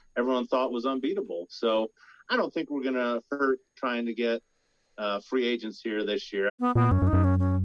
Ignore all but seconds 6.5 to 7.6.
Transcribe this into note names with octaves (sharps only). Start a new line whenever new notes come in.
B3
A#2 B3
F#2 C#4
F#2
D#4
F#2
C#4
C#4